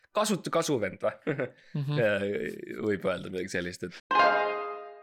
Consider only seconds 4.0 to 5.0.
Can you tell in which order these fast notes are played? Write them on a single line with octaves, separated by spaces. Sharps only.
C5 G#4 F5 D#5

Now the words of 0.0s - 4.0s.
kasutu kasuvend või mm? -hmm. võib öelda midagi sellist, et.